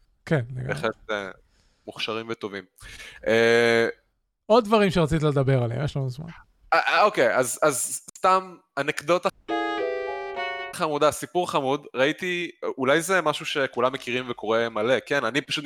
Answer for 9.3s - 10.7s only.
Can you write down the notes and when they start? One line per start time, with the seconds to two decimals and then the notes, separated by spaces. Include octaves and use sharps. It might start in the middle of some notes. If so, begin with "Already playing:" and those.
9.49 E4 G#4 A4 D5 F5
9.78 G4 G#4 B4 E5
10.07 C#5 F5 G#5
10.36 F#4 G#4 C#5 F5 A#5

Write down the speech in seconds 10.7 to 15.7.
חמודה, סיפור חמוד, ראיתי, אולי זה משהו שכולם מכירים וקורה מלא, כן, אני פשוט